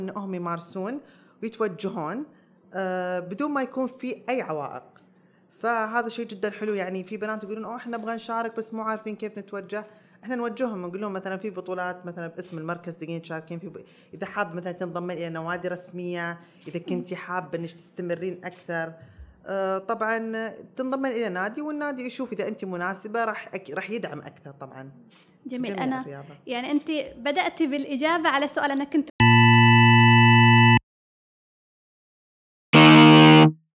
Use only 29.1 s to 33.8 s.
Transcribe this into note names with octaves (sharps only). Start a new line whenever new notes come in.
A#2 A5 B5
D#3 A#3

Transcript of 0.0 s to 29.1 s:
انهم يمارسون ويتوجهون آه، بدون ما يكون في أي عوائق. فهذا شيء جدا حلو. يعني في بنات يقولون أوه إحنا نبغى نشارك بس مو عارفين كيف نتوجه. إحنا نوجههم نقول لهم مثلا في بطولات مثلا باسم المركز تقدرين تشاركين في ب... إذا حاب مثلا تنضمين إلى نوادي رسمية إذا كنتي حابة إنك تستمرين أكثر طبعا تنضمين إلى نادي والنادي يشوف إذا انت مناسبة راح راح يدعم أكثر طبعا جميل. أنا الرياضة. يعني انت بداتي بالإجابة على سؤال أنا كنت